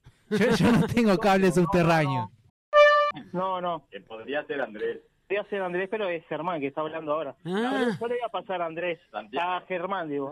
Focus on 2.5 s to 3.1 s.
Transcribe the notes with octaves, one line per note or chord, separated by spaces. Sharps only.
D5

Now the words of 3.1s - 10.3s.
No, no. Que podría ser Andrés. Voy a ser Andrés, pero es Germán que está hablando ahora. Ah. Yo le voy a pasar a Andrés, a Germán, digo.